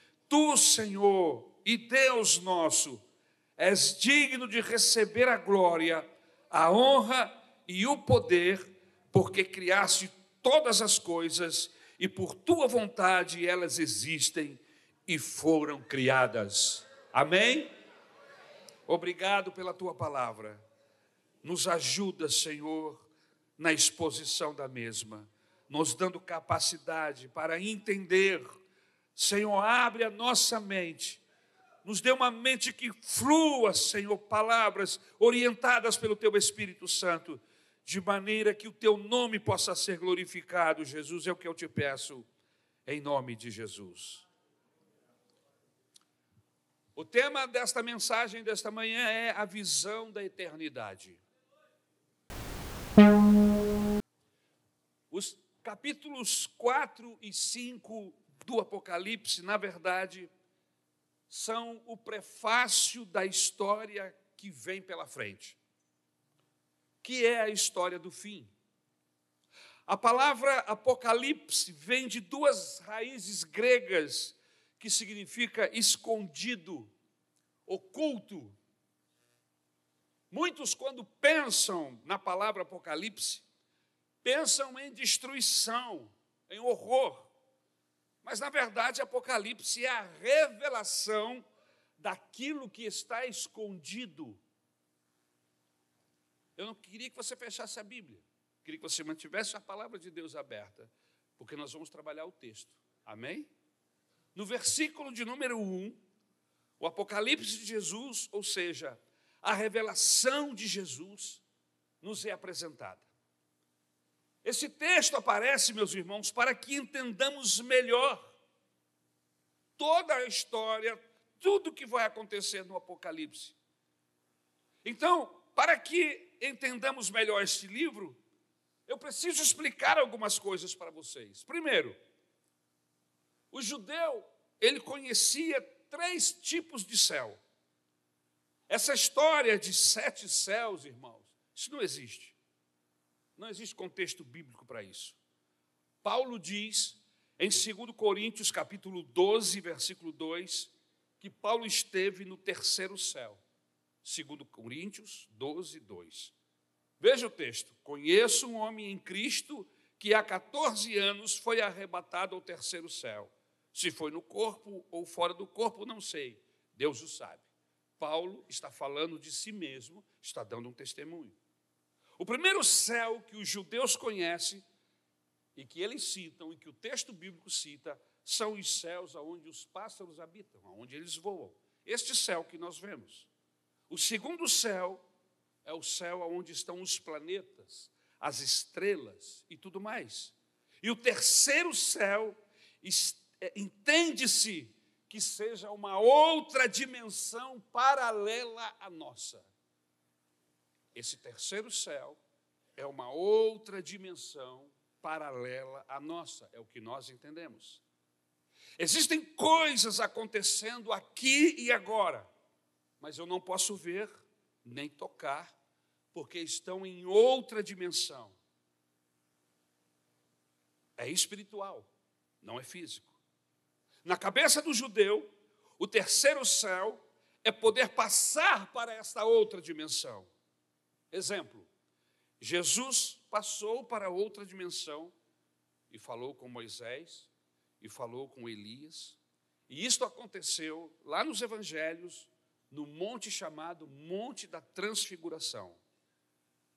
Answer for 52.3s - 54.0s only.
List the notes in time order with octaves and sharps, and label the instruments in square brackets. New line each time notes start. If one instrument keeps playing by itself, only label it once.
[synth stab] G#3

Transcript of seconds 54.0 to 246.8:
Os capítulos 4 e 5 do Apocalipse, na verdade, são o prefácio da história que vem pela frente, que é a história do fim. A palavra Apocalipse vem de duas raízes gregas que significa escondido, oculto. Muitos, quando pensam na palavra Apocalipse, pensam em destruição, em horror. Mas, na verdade, Apocalipse é a revelação daquilo que está escondido. Eu não queria que você fechasse a Bíblia, queria que você mantivesse a palavra de Deus aberta, porque nós vamos trabalhar o texto. Amém? No versículo de número 1, o Apocalipse de Jesus, ou seja, a revelação de Jesus, nos é apresentada. Esse texto aparece, meus irmãos, para que entendamos melhor toda a história, tudo que vai acontecer no Apocalipse. Então, para que entendamos melhor este livro, eu preciso explicar algumas coisas para vocês. Primeiro, o judeu, ele conhecia três tipos de céu. Essa história de sete céus, irmãos, isso não existe. Não existe contexto bíblico para isso. Paulo diz em 2 Coríntios capítulo 12, versículo 2, que Paulo esteve no terceiro céu. 2 Coríntios 12, 2. Veja o texto. Conheço um homem em Cristo que há 14 anos foi arrebatado ao terceiro céu. Se foi no corpo ou fora do corpo, não sei. Deus o sabe. Paulo está falando de si mesmo, está dando um testemunho. O primeiro céu que os judeus conhecem e que eles citam e que o texto bíblico cita são os céus aonde os pássaros habitam, aonde eles voam. Este céu que nós vemos. O segundo céu é o céu aonde estão os planetas, as estrelas e tudo mais. E o terceiro céu é, entende-se que seja uma outra dimensão paralela à nossa. Esse terceiro céu é uma outra dimensão paralela à nossa, é o que nós entendemos. Existem coisas acontecendo aqui e agora, mas eu não posso ver nem tocar, porque estão em outra dimensão. É espiritual, não é físico. Na cabeça do judeu, o terceiro céu é poder passar para esta outra dimensão. Exemplo: Jesus passou para outra dimensão e falou com Moisés e falou com Elias. E isto aconteceu lá nos evangelhos, no monte chamado Monte da Transfiguração.